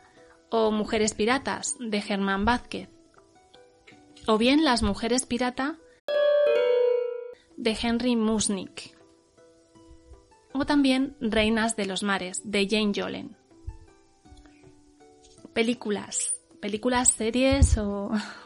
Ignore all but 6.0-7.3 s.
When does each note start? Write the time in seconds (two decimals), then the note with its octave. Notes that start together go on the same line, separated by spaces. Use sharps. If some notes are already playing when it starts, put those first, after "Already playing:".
6.08 D5
6.14 C#5
6.47 A#4
6.56 B4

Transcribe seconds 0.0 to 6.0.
o Mujeres Piratas, de Germán Vázquez, o bien Las Mujeres Pirata,